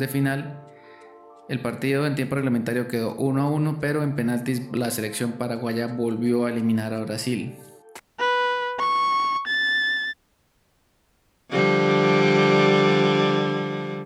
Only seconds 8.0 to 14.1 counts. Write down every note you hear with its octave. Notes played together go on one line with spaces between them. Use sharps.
B4
C#6
A6
D3 F3 G3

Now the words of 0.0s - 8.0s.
de final El partido en tiempo reglamentario quedó 1 a 1, pero en penaltis la selección paraguaya volvió a eliminar a Brasil.